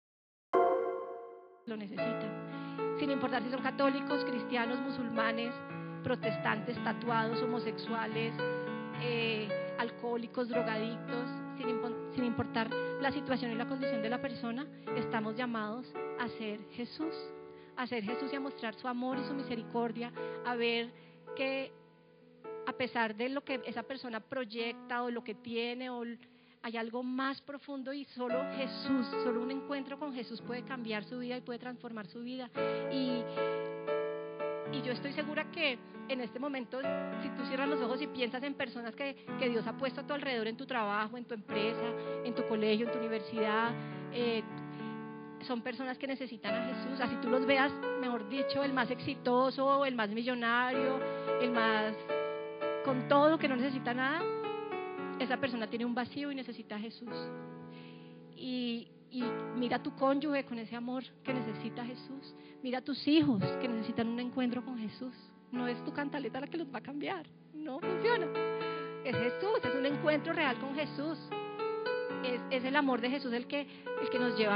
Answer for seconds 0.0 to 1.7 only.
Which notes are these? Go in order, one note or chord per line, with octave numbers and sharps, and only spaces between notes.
F#4 A#4 C5 F5 C6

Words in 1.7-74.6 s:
lo necesitan sin importar si son católicos, cristianos, musulmanes, protestantes, tatuados, homosexuales, eh, alcohólicos, drogadictos, sin, sin importar la situación y la condición de la persona, estamos llamados a ser Jesús, a ser Jesús y a mostrar su amor y su misericordia, a ver que a pesar de lo que esa persona proyecta o lo que tiene o hay algo más profundo y solo Jesús, solo un encuentro con Jesús puede cambiar su vida y puede transformar su vida. Y, yo estoy segura que en este momento, si tú cierras los ojos y piensas en personas que, que Dios ha puesto a tu alrededor en tu trabajo, en tu empresa, en tu colegio, en tu universidad, eh, son personas que necesitan a Jesús. Así tú los veas, mejor dicho, el más exitoso, el más millonario, el más con todo, que no necesita nada esa persona tiene un vacío y necesita a Jesús. Y, y mira a tu cónyuge con ese amor que necesita Jesús. Mira a tus hijos que necesitan un encuentro con Jesús. No es tu cantaleta la que los va a cambiar. No funciona. Es Jesús, es un encuentro real con Jesús. Es, es el amor de Jesús el que, el que nos lleva